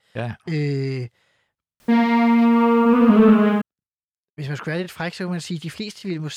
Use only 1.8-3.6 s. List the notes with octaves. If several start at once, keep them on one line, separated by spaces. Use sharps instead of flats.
A#3
A#3
B3
A#3
G#3
A3
G#3
G#3